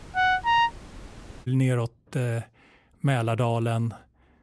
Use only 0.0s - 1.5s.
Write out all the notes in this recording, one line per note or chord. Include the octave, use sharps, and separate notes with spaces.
F#5
A#5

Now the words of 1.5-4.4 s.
neråt eh, Mälardalen,